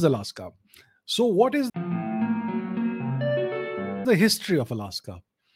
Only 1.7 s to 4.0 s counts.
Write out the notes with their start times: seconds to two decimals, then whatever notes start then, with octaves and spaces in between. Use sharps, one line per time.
1.76 F3
1.91 A2
2.21 A#3
2.48 F#3
2.77 A#3
3.00 C3
3.21 D5
3.37 F#4
3.52 A4
3.77 G2